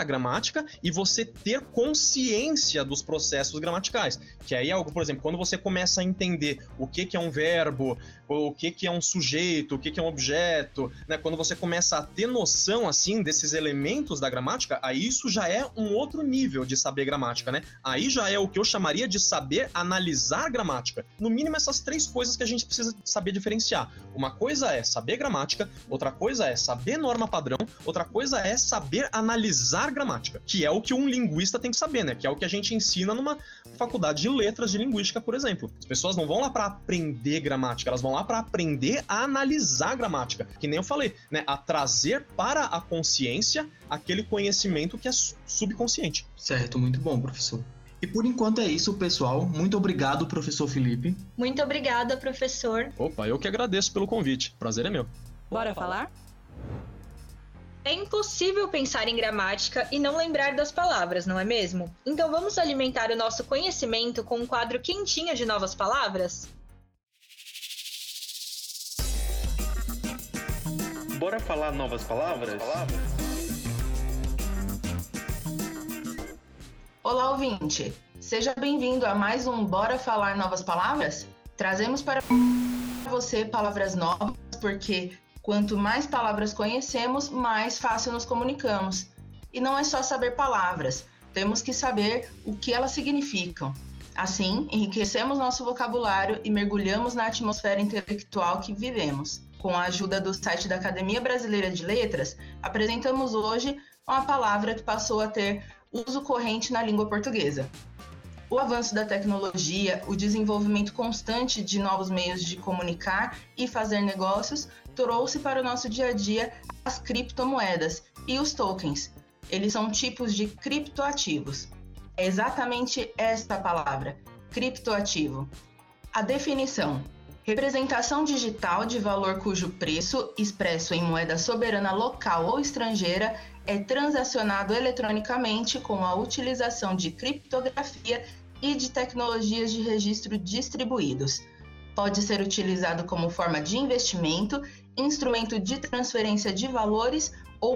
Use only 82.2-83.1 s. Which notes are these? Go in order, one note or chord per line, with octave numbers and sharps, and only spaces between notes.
B3